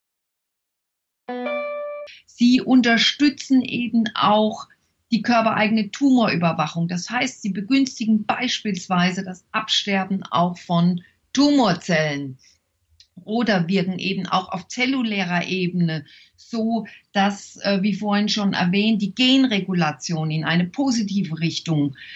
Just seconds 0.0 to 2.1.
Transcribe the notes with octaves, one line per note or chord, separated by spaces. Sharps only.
B3
D5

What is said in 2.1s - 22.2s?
Sie unterstützen eben auch die körpereigene Tumorüberwachung. Das heißt, sie begünstigen beispielsweise das Absterben auch von Tumorzellen oder wirken eben auch auf zellulärer Ebene so, dass, äh, wie vorhin schon erwähnt, die Genregulation in eine positive Richtung